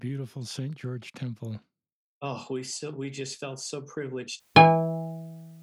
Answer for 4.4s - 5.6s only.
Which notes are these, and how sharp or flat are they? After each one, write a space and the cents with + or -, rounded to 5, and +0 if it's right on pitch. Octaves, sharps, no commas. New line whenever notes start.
E3 -15 G#5 -30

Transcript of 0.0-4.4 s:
beautiful St. George Temple. Oh, we so we just felt so privileged